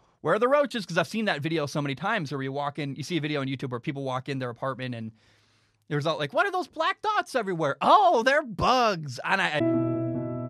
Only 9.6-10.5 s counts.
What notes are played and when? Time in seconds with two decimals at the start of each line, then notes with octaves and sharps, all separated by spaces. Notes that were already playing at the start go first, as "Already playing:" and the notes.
Already playing: B2 E4 E5
9.74 B2
9.94 B2
10.15 B2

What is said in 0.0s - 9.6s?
"Where are the roaches?" Because I've seen that video so many times where you walk in, you see a video on YouTube where people walk in their apartment and there's all like, "What are those black dots everywhere?" Oh, they're bugs, and I, I